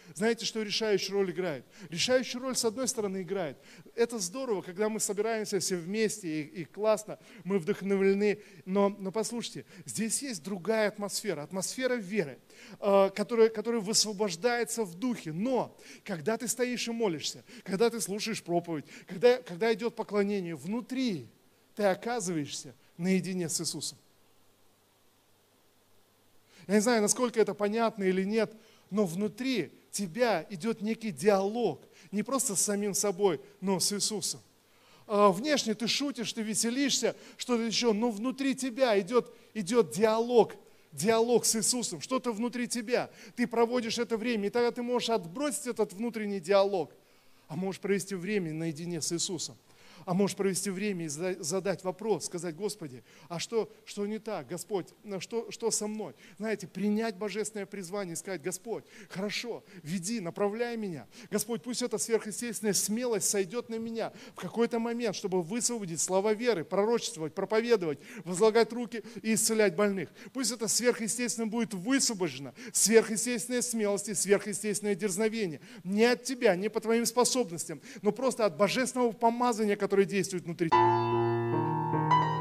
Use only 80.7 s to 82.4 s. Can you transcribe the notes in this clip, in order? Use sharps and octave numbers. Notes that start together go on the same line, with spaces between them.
A#2 A5 B5
A#2
D#3
D#3
B5
A#5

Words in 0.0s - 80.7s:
знаете, что решающую роль играет? Решающую роль, с одной стороны, играет. Это здорово, когда мы собираемся все вместе, и, и классно, мы вдохновлены. Но, но послушайте, здесь есть другая другая атмосфера, атмосфера веры, э, которая, которая высвобождается в духе. Но, когда ты стоишь и молишься, когда ты слушаешь проповедь, когда, когда идет поклонение, внутри ты оказываешься наедине с Иисусом. Я не знаю, насколько это понятно или нет, но внутри тебя идет некий диалог, не просто с самим собой, но с Иисусом. А, внешне ты шутишь, ты веселишься, что-то еще, но внутри тебя идет, идет диалог диалог с Иисусом, что-то внутри тебя. Ты проводишь это время, и тогда ты можешь отбросить этот внутренний диалог, а можешь провести время наедине с Иисусом а можешь провести время и задать вопрос, сказать, Господи, а что, что не так, Господь, что, что со мной? Знаете, принять божественное призвание и сказать, Господь, хорошо, веди, направляй меня. Господь, пусть эта сверхъестественная смелость сойдет на меня в какой-то момент, чтобы высвободить слова веры, пророчествовать, проповедовать, возлагать руки и исцелять больных. Пусть это сверхъестественно будет высвобождено, сверхъестественная смелость и сверхъестественное дерзновение. Не от тебя, не по твоим способностям, но просто от божественного помазания, который действует внутри